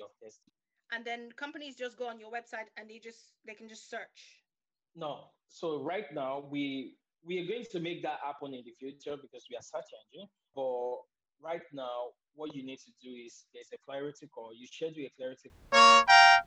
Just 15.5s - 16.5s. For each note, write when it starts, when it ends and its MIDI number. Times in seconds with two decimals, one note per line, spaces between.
15.72 15.98 58
15.72 15.98 73
16.07 16.36 77
16.07 16.36 79
16.07 16.36 82